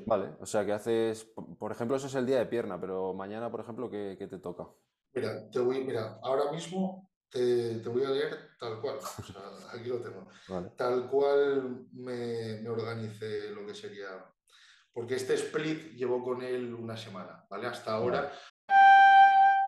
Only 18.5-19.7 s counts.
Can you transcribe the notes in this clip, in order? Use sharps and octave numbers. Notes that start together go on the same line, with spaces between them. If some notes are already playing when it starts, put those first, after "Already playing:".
G5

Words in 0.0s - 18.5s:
Vale, o sea que haces, por ejemplo, eso es el día de pierna, pero mañana, por ejemplo, ¿qué, qué te toca? Mira, te voy, mira, ahora mismo te, te voy a leer tal cual, o sea, aquí lo tengo, vale. tal cual me, me organice lo que sería, porque este split llevo con él una semana, ¿vale? Hasta ahora vale.